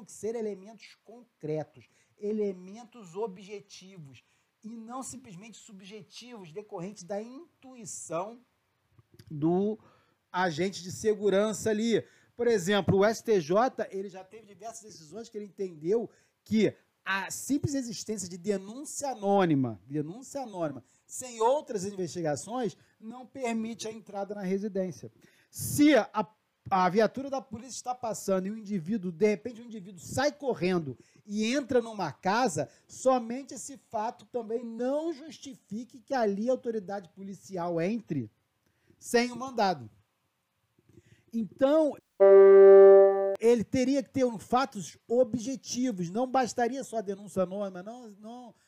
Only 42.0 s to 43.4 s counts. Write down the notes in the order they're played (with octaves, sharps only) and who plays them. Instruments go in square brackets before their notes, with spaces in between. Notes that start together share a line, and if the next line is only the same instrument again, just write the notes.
[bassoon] G3